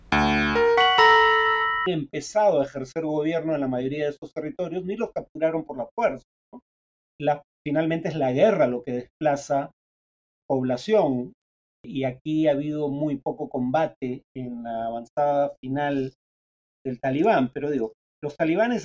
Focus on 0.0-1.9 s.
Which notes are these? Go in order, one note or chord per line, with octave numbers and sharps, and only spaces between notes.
D2
A#4
F#5 C#6 B6 F#7
A4 A#5 B5 E6 A#6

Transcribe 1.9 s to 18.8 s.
empezado a ejercer gobierno en la mayoría de esos territorios, ni los capturaron por la fuerza. La, finalmente es la guerra lo que desplaza población y aquí ha habido muy poco combate en la avanzada final del talibán, pero digo, los talibanes